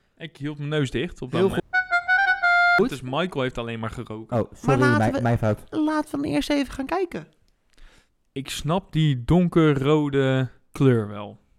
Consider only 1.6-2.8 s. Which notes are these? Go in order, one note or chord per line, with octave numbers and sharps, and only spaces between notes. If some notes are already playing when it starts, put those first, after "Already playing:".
F#5
F5
F#5
G5
F#5
F5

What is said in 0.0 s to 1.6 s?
Ik hield mijn neus dicht op dat Heel moment.